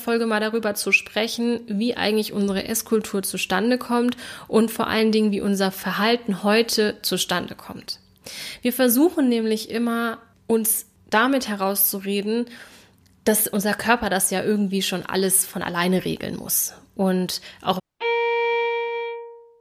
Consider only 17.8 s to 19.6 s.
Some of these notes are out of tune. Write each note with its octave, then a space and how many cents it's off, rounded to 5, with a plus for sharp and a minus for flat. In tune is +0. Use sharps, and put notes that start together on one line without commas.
A#4 +5